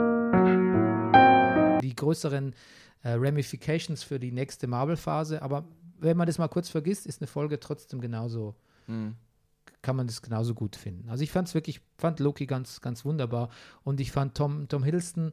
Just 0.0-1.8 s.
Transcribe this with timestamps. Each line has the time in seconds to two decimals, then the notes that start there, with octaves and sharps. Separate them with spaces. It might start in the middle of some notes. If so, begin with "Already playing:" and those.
Already playing: A#3 D#4
0.33 F#3
0.74 A2
1.14 C4 G5
1.56 D#4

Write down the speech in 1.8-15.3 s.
die größeren äh, Ramifications für die nächste Marvel-Phase? Aber wenn man das mal kurz vergisst, ist eine Folge trotzdem genauso, kann man das genauso gut finden. Also ich fand es wirklich, fand Loki ganz, ganz wunderbar und ich fand Tom, Tom Hiddleston